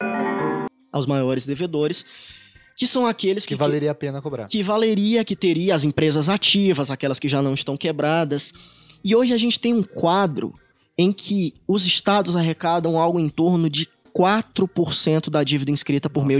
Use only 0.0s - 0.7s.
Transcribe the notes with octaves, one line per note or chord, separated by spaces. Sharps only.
G3 A3
C4
G3
C4 E4
D#3 B3 D#4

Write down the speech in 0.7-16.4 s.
Aos maiores devedores, que são aqueles que, Que valeria a pena cobrar. que valeria, que teria as empresas ativas, aquelas que já não estão quebradas. E hoje a gente tem um quadro em que os estados arrecadam algo em torno de 4% da dívida inscrita por meio